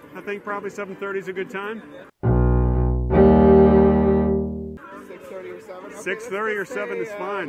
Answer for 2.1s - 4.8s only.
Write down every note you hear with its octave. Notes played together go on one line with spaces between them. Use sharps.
B1
D#2 G3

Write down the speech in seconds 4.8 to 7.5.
6.30 or 7? Okay, 6:30 or let's 7 is say, uh, fine.